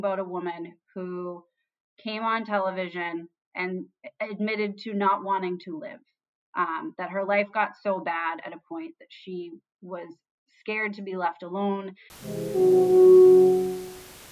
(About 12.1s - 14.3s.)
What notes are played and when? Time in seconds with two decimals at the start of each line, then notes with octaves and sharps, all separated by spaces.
12.20 C3 E3 G#3
12.53 C3 D#3 F#3 F#4
12.87 A2 F#3
13.21 C#3 F#3